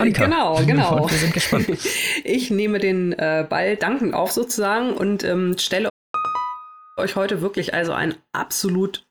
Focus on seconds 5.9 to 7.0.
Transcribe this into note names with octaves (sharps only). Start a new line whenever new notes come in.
D#6
D#6
B5